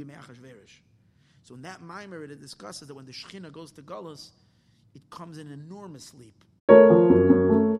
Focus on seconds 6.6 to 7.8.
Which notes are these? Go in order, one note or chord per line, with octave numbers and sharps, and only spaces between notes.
A3 A#4 C#5
F3
F#2
F#2
A3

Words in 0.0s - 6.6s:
Me'achashverish. So in that mimer, it discusses that when the Shechina goes to Galus, it comes in an enormous leap,